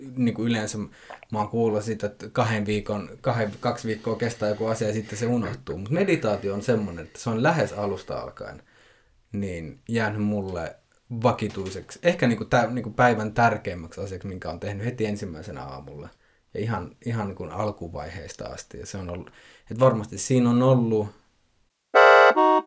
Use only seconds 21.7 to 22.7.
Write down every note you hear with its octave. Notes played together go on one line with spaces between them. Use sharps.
G#4 A#4 C5 D5 E5 F#5
D#4 F#4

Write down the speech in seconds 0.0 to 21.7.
niin kuin yleensä mä oon kuullut siitä, että kahden viikon, kahden, kaksi viikkoa kestää joku asia ja sitten se unohtuu. Mutta meditaatio on semmoinen, että se on lähes alusta alkaen niin jäänyt mulle vakituiseksi, ehkä niin kuin, tä, niin kuin päivän tärkeimmäksi asiaksi, minkä on tehnyt heti ensimmäisenä aamulla. Ja ihan, ihan niin kuin alkuvaiheesta asti. Ja se on ollut, että varmasti siinä on ollut